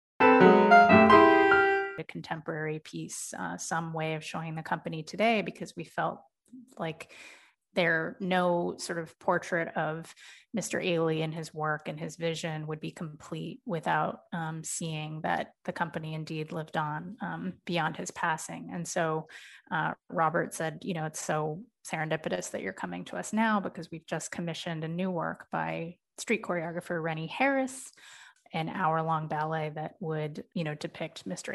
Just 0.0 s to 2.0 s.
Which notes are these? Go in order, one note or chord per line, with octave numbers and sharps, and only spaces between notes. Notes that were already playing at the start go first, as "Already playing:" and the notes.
C4 A4 B4 A5
F#3 G#3 B3
F5
F#2 A2 G4 E5
E4 G4 G#4 C6
F6